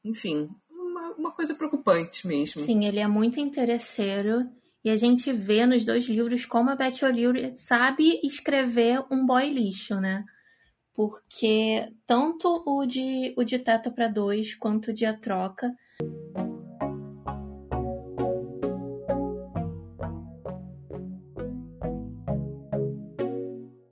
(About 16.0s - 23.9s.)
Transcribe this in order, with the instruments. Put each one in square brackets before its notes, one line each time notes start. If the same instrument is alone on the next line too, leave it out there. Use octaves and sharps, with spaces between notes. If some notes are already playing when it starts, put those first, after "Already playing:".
Already playing: [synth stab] F#2 D#3 F#3 A#3
F#2 D#3 F#3 A#3
C#2 C#3 G#3 C#4 F#4
C#2 C#3 G#3 C#4 F#4
C#2 B2 A#3 C#4 F#4
C#2 B2 A#3 C#4 F#4
B1 B2 F#3 C#4 G#4
B1 B2 F#3 C#4 G#4
G#1 F#2 E3 A#3
G#1 F#2 E3 A#3
D#2 C#3 F#3
D#2 C#3 F#3
G#1 G#2 E3 B3
G#1 G#2 E3 B3
C#2 C#3 E3 G#3
C#2 C#3 E3 G#3
B2 A#3 C#4 F#4